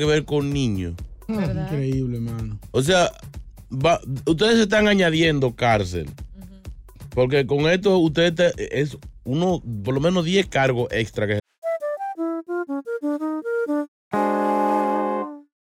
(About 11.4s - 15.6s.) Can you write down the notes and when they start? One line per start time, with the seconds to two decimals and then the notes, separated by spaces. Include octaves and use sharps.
11.64 E5
11.81 D5
11.99 G5
12.17 E4
12.48 F4
12.68 C#4
12.86 A#4
13.02 D4
13.20 D#4
13.44 A#4
13.67 D4
14.13 G#3 D4 F#4 C5 G#5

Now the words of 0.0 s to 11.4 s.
que ver con niños. Increíble, mano. O sea, va- ustedes están añadiendo cárcel. Porque con esto ustedes te- es uno, por lo menos 10 cargos extra que se